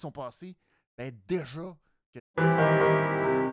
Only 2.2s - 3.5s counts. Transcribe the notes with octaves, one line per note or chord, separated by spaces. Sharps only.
E3 G3 C4 E4 G4
D#3
D#3
C3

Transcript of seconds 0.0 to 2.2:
sont passés. Ben, déjà que